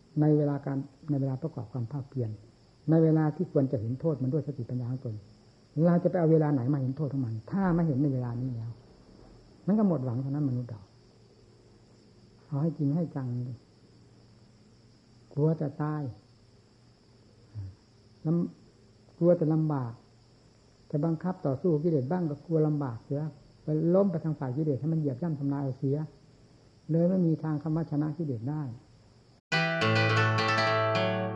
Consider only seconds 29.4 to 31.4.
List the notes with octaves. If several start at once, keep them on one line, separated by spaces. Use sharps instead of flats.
E3 G4 B4
A2
G4 B4
A2
F#4 A4
A2 G4
A4
E4 G4
A2
F#3